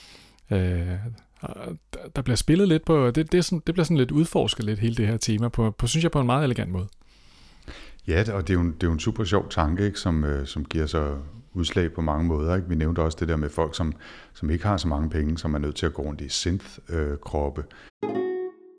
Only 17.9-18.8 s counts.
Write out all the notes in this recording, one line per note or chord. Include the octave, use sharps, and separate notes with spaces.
G#4
F4
F#4